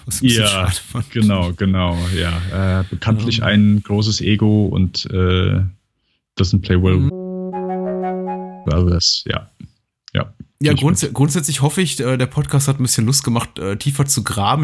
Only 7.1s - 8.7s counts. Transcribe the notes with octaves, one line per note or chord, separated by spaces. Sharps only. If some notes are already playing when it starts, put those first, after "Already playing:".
Already playing: F#3
F#3 G#5
F#5
D#5
F#5
G#5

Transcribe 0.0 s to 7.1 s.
Was ich ja, genau, genau, ja. Äh, bekanntlich ja. ein großes Ego und äh, doesn't play well mhm.